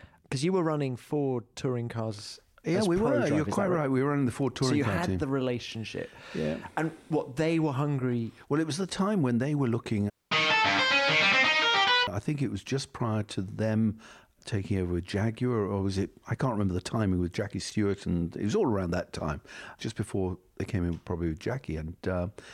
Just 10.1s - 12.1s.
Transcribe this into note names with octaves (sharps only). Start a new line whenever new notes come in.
D#3
A4
G2
C5
C#4
D#3
G3
C4
D#4
A#4
G4
B4